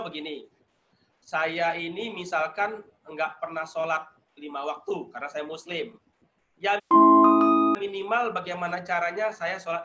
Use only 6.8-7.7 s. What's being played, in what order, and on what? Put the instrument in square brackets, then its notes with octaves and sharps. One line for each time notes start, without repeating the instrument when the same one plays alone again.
[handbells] A3 C#4 E4 C6
D#6
D#6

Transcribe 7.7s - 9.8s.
minimal bagaimana caranya saya sholat